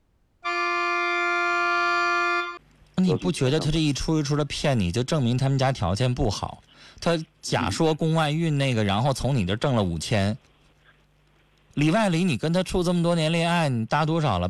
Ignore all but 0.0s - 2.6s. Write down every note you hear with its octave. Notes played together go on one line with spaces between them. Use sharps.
F4 D6